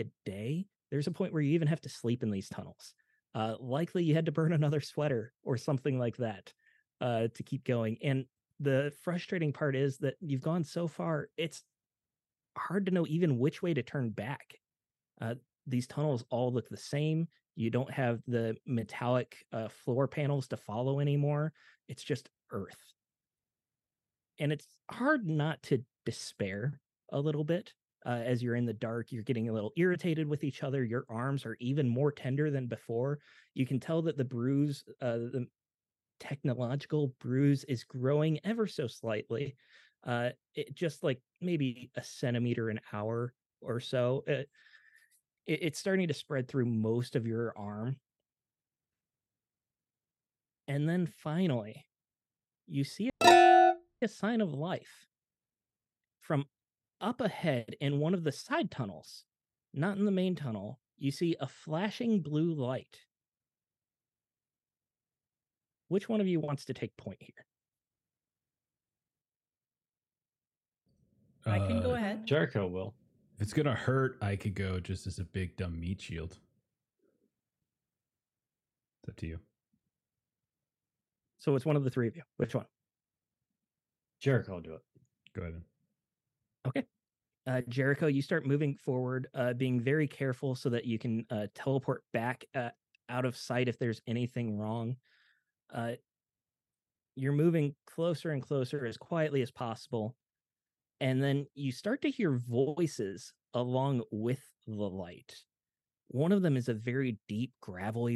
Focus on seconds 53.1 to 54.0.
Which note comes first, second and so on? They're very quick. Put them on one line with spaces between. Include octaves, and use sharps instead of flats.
E5 F4 A#5 F#5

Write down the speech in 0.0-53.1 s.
a day. There's a point where you even have to sleep in these tunnels. Uh, likely you had to burn another sweater or something like that uh, to keep going. And the frustrating part is that you've gone so far, it's hard to know even which way to turn back. Uh, these tunnels all look the same. You don't have the metallic uh, floor panels to follow anymore. It's just earth. And it's hard not to despair a little bit uh, as you're in the dark. You're getting a little irritated with each other. Your arms are even more tender than before. You can tell that the bruise, uh, the technological bruise, is growing ever so slightly. Uh, it just like maybe a centimeter an hour or so. Uh, it, it's starting to spread through most of your arm. And then finally, you see